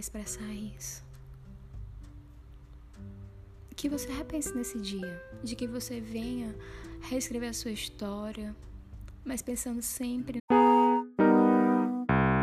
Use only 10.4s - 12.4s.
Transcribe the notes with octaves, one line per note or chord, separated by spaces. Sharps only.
B3 G#4 A#5
G3 B3 D#4 A#4
C2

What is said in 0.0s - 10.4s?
expressar isso. Que você repense nesse dia, de que você venha reescrever a sua história, mas pensando sempre